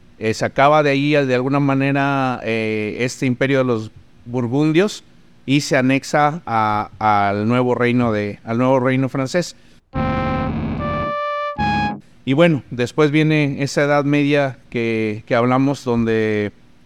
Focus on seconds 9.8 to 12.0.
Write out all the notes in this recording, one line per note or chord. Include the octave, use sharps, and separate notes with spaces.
F1 D#2 A2 C4
D5
D2 G#2 G#5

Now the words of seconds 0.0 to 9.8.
eh, se acaba de ahí de alguna manera eh, este imperio de los burgundios y se anexa al nuevo reino de, al nuevo reino francés.